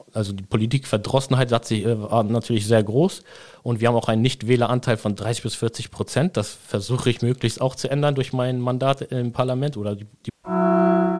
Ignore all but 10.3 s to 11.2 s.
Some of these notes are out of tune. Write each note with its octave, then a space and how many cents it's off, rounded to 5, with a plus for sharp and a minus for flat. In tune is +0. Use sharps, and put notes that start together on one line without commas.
F#3 -15 E4 +25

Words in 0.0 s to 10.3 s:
Also die Politikverdrossenheit hat sich, äh, war natürlich sehr groß und wir haben auch einen Nichtwähleranteil von 30 bis 40 Prozent. Das versuche ich möglichst auch zu ändern durch mein Mandat im Parlament oder die, die